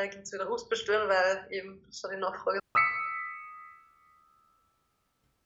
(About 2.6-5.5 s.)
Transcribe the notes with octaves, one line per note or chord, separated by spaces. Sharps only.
D#6 E6 B6 C#7